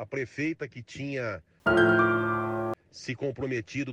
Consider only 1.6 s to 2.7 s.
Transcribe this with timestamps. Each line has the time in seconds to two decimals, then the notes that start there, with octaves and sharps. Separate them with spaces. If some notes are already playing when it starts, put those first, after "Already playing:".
1.66 A2 F3 A3 F6
1.77 G6
1.89 F6
1.99 D6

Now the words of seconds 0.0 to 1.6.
a prefeita que tinha